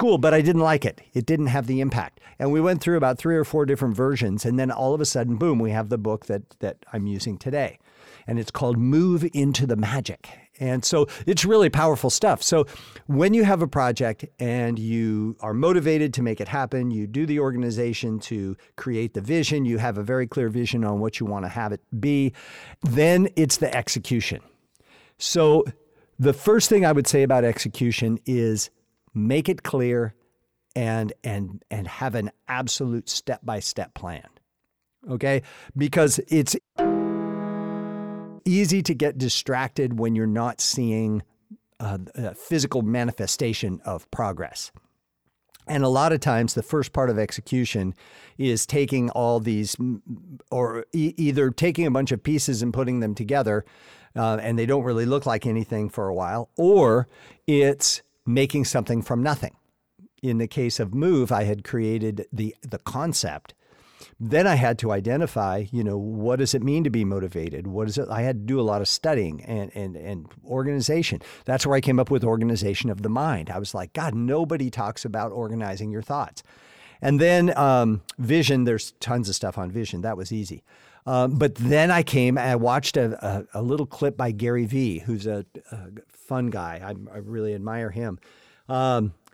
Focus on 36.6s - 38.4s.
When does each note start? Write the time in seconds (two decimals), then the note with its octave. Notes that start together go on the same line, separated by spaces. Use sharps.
36.78 E3 G#3 E4 G4 F5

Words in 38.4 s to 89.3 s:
easy to get distracted when you're not seeing a physical manifestation of progress. And a lot of times, the first part of execution is taking all these, or e- either taking a bunch of pieces and putting them together, uh, and they don't really look like anything for a while, or it's making something from nothing. In the case of Move, I had created the the concept, then I had to identify, you know, what does it mean to be motivated? What is it? I had to do a lot of studying and, and, and organization. That's where I came up with organization of the mind. I was like, God, nobody talks about organizing your thoughts. And then um, vision, there's tons of stuff on vision. That was easy. Um, but then I came, I watched a, a, a, little clip by Gary Vee, who's a, a fun guy. I, I, really admire him. Um,